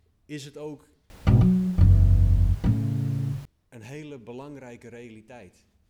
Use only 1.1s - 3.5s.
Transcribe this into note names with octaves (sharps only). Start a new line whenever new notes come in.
G#1 B2
F#3
F#1 E2
A2 C#3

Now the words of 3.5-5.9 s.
een hele belangrijke realiteit